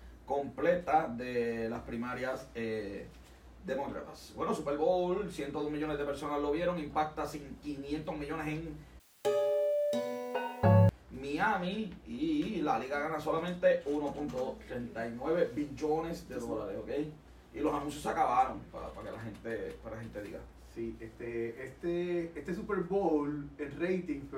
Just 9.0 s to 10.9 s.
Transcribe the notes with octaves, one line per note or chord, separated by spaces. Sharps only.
G#4 D5
B3
B4 A#5
G#2 F3 C#5 A5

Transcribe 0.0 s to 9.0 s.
completa de las primarias eh, demócratas. Bueno, Super Bowl, 102 millones de personas lo vieron, impacta sin 500 millones en